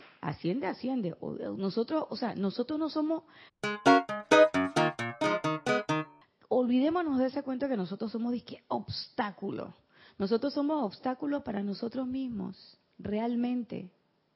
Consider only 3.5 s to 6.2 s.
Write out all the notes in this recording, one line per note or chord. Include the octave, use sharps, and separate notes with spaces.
G#3
C#4 F#4 A#4 F5
G#3
D#4 G#4 B4 D#5
F#2
D#3 A#3 F4
A#2
F3 G#3 D#4
D#3
G#3 B3
D#3